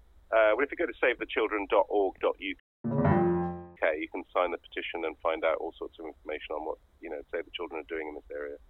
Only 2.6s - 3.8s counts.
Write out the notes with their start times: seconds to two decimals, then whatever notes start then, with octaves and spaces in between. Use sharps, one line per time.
2.84 A#2
2.91 C#3
2.98 E2
3.05 G2
3.11 F2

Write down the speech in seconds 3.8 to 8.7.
you can sign the petition and find out all sorts of information on what you know Save the Children are doing in this area.